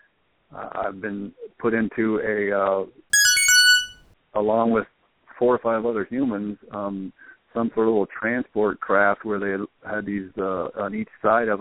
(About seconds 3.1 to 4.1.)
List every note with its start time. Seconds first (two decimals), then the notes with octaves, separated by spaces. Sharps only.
3.13 G#6
3.25 F#6
3.37 C#7
3.48 F#6